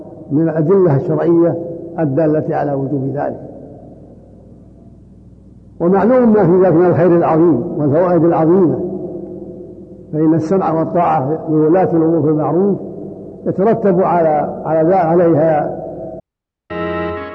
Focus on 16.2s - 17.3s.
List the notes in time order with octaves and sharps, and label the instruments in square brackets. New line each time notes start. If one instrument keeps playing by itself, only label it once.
[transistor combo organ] F2 E4 A#4 [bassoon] G#3
[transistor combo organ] C#4